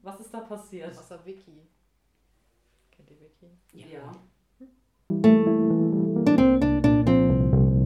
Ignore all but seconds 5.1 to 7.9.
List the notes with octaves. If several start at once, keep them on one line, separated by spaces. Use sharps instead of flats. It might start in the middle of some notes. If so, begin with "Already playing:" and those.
Already playing: E3 G3 E4
A3 A#3
E4
E3
G3
A#3
D4
C2 C4
C2 D4
A#2 D4
F3 C4
C2
C2